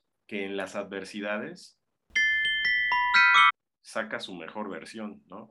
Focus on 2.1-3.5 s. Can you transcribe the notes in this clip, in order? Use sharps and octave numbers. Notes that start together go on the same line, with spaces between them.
A6 C7 G7
G7
B6
B5
E6 F6 G6 B6 C#7 D#7
D6 E6 C#7 G7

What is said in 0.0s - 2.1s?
que en las adversidades